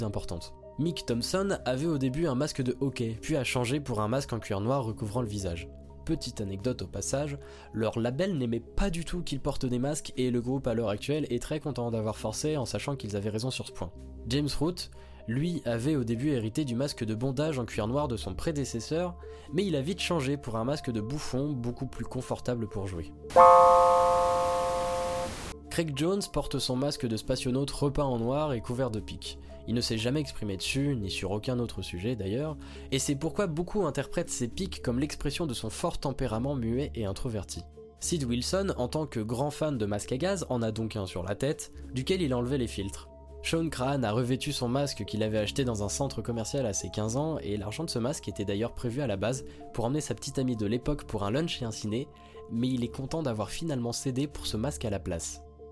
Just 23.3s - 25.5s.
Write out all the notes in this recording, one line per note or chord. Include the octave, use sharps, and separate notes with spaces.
C5 F5 A5 C6 C#6 D#6